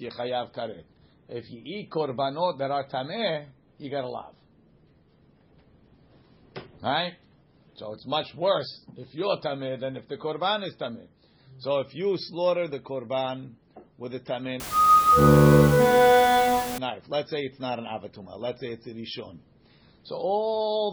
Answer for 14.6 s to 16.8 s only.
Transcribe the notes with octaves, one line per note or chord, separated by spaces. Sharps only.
D#6
D2 B4
B3